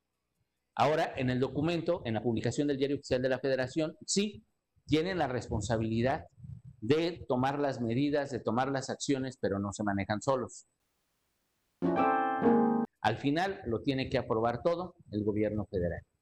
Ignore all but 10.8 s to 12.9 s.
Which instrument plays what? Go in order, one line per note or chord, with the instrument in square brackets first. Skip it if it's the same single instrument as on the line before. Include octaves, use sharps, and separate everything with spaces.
[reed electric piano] F3 F#4 [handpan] C#4 D4 E4
[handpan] C4 A4 C5 [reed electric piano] G5 D6 E6
[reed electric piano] D#3 G#3 A#3 [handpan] C4 D#4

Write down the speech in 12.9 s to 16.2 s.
Al final lo tiene que aprobar todo el gobierno federal.